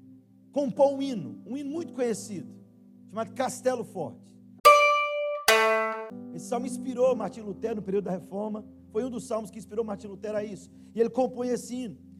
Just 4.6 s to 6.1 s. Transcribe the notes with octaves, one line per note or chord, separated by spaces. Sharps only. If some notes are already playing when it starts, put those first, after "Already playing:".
D5
A3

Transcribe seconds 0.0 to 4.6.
compôs um hino, um hino muito conhecido, chamado Castelo Forte.